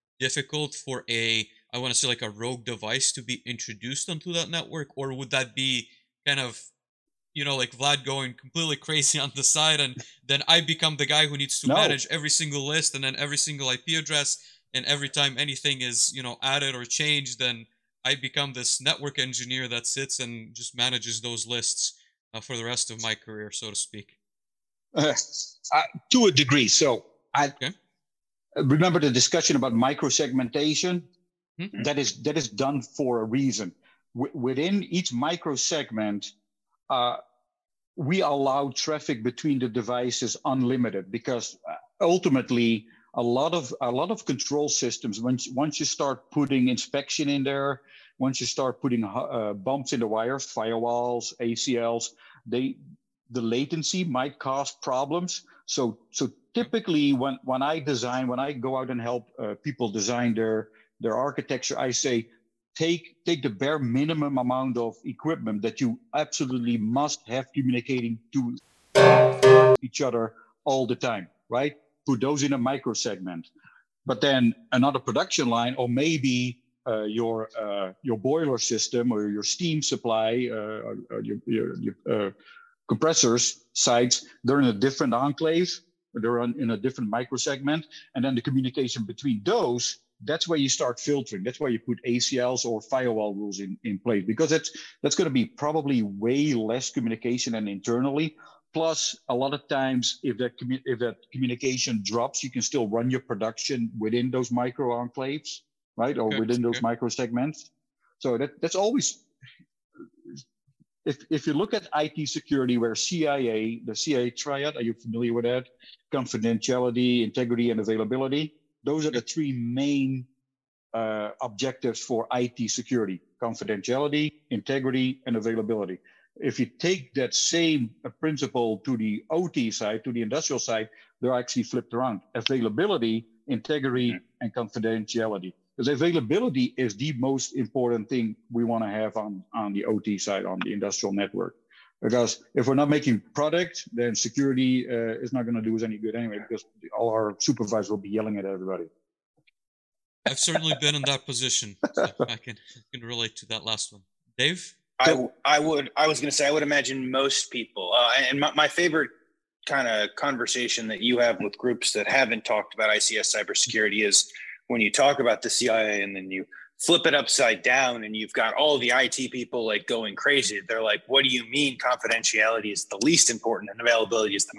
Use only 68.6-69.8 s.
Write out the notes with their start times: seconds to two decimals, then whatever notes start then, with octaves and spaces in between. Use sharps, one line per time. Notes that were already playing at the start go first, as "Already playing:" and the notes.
68.95 C3 D#3 F#3 A3
69.43 C3 D#3